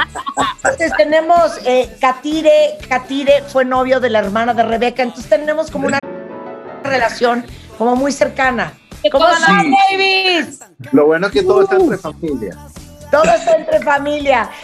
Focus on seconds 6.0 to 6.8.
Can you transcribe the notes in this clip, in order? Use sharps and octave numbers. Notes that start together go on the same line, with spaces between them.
E2 F3 F#3 A3 B3 C#4
A3
B2 E3 C#4 D#4 A4 B4
G#4 A4 E5 F#5
G#1 E2 B2 A4 D#5 F5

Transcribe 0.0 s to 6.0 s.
Entonces tenemos eh, Katire, Katire fue novio de la hermana de Rebeca, entonces tenemos como una